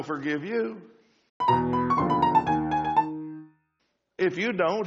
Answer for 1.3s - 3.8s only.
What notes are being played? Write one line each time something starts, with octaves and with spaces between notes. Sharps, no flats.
B5
E2 B2 A#5
B5
C#6
E1 D#2 D3 F3 C6
B5
A#5
A5
D#2 D#3 G#5
G#5
G#5
D#3 A5